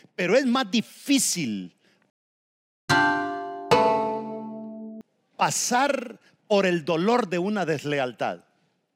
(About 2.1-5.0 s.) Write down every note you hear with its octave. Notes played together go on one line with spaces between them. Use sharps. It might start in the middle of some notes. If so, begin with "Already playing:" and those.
D4 F4 G4
C#3 A3 B4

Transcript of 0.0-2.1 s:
pero es más difícil